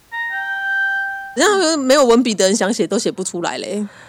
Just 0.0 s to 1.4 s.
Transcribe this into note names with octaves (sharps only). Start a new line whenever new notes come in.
A#5
G5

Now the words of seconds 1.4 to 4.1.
让没有文笔的人想写都写不出来嘞。